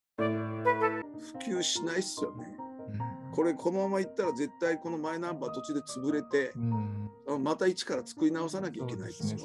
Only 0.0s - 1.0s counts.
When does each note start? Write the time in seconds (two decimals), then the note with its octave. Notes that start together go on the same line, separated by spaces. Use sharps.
0.18 A2 D5
0.65 B4
0.80 A4